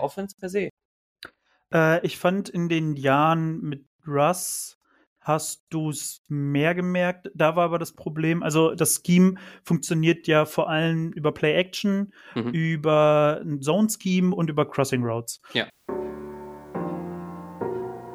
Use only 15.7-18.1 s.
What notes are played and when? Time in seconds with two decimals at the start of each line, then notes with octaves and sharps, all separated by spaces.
15.89 D2 D3 F#3 D4
16.75 F2 D#3 A#3 D4 F4
17.61 B1 B2 A#3 F4 A#4